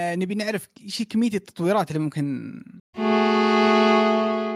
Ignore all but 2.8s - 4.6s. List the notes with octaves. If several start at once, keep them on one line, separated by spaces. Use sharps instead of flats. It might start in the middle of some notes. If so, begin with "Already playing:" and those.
A3 F#4 G#4